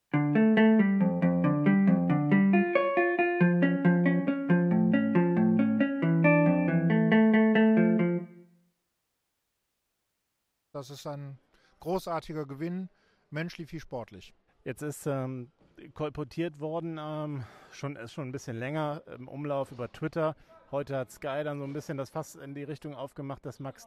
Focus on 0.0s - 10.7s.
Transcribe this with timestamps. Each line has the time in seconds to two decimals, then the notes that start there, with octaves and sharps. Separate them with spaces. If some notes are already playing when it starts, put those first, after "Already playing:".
0.14 D3
0.35 A3
0.57 A3
0.79 G3
1.01 F2
1.22 F2
1.44 D3
1.66 G3
1.87 F2
2.10 D3
2.32 G3
2.53 F4
2.75 C#5
2.97 F4
3.19 F4
3.41 F3
3.63 C#4
3.85 F3
4.06 C#4
4.28 C#4
4.50 F3
4.71 A2
4.94 C#4
5.15 F3
5.37 A2
5.59 C#4
5.80 C#4
6.02 E3
6.24 D4
6.46 F2
6.68 E3
6.90 A3
7.12 A3
7.34 A3
7.55 A3
7.77 F3
7.99 F3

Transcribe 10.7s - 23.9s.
Das ist ein großartiger Gewinn, menschlich wie sportlich. Jetzt ist ähm, kolportiert worden, ähm, schon ist schon ein bisschen länger im Umlauf über Twitter. Heute hat Sky dann so ein bisschen das Fass in die Richtung aufgemacht, dass Max